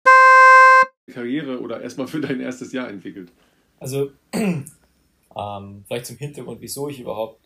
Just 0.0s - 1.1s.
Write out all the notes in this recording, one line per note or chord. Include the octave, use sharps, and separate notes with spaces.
C5